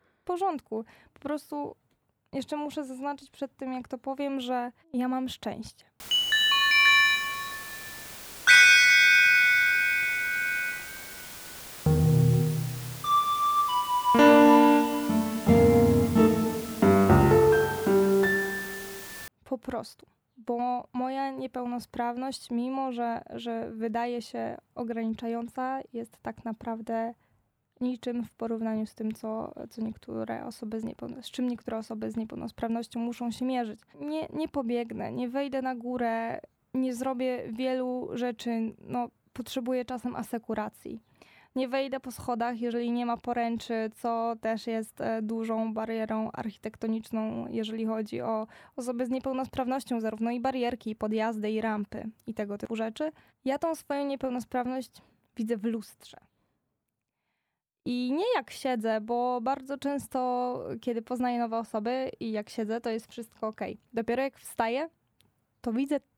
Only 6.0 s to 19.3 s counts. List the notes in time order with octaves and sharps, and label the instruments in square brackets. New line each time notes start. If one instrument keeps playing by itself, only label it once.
[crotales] F#7
A6
C#6
D7
A6
F#6 G6 B6 C#7 D#7
[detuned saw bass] E2 [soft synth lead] D#3
[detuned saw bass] B2
[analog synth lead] D6
B5
[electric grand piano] A#3 D4
[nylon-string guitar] A3
E2 G#2 C#3 A#3 F5
A3 D#4 A4
[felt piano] G2
C#2
A4
G6
G3
A6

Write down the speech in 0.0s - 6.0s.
W porządku. Po prostu jeszcze muszę zaznaczyć przed tym, jak to powiem, że ja mam szczęście.